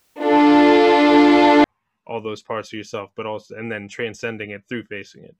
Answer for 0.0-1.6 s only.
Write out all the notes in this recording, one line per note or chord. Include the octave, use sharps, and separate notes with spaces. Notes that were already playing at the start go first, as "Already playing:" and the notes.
D4 F4 A4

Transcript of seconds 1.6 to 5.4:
all those parts of yourself, but also and then transcending it through facing it.